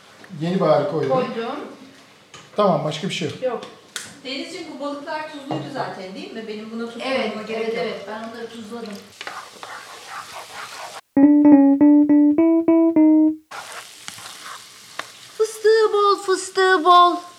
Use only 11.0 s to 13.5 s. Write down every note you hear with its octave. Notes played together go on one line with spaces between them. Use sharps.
C#4
D4
D4
C#4
D4
D4
E4
E4
D#4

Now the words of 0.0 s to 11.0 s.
Yeni bahar koydum. Koydum. Tamam başka bir şey yok. Yok. Denizciğim bu balıklar tuzluydu zaten değil mi? Benim buna tuz evet, gerek evet, yok. Evet, ben onları tuzladım.